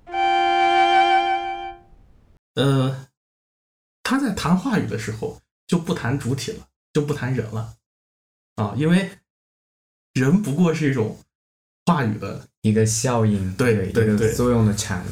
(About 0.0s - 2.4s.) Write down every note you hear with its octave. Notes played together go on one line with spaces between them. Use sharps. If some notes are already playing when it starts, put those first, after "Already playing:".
F4 G5